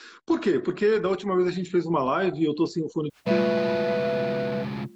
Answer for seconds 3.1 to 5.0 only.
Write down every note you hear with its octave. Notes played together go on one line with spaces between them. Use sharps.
C#2 B2 G3 A3 F4 B4 E5